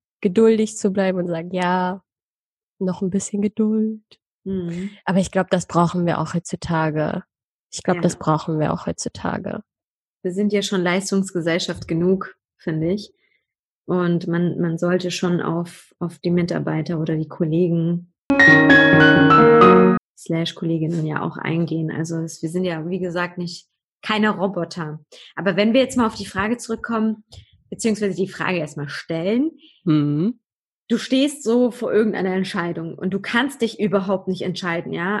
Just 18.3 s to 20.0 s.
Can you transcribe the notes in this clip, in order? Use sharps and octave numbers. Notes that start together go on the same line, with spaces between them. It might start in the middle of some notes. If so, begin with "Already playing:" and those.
Already playing: C#4
A#6
D#3
C#4 G#6
D#3
F#6
D#3
E6
A#3
F#3 D#6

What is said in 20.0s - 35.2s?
slash Kolleginnen ja auch eingehen. Also es, wir sind ja, wie gesagt, nicht keine Roboter. Aber wenn wir jetzt mal auf die Frage zurückkommen, beziehungsweise die Frage erstmal stellen, mhm. du stehst so vor irgendeiner Entscheidung und du kannst dich überhaupt nicht entscheiden, ja?